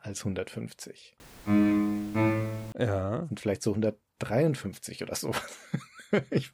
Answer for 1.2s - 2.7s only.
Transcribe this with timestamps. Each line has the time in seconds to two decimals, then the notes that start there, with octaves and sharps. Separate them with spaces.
1.46 G#2
2.15 A2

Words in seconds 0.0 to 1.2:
als 150.